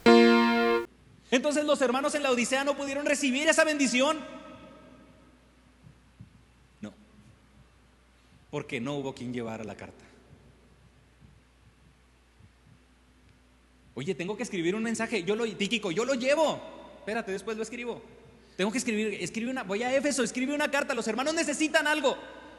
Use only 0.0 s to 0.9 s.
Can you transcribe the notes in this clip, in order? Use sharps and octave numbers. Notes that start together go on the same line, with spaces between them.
A#3 F4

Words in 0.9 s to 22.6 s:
Entonces los hermanos en la Odisea no pudieron recibir esa bendición. No, porque no hubo quien llevara la carta. Oye, tengo que escribir un mensaje. Yo lo, Tíquico, yo lo llevo. Espérate, después lo escribo. Tengo que escribir, escribe una, voy a Éfeso, escribe una carta, los hermanos necesitan algo.